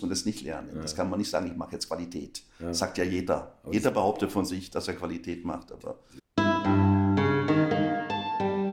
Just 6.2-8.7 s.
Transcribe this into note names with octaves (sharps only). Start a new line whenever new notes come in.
E4
G2
C#3
D#3
A#3
A5
G3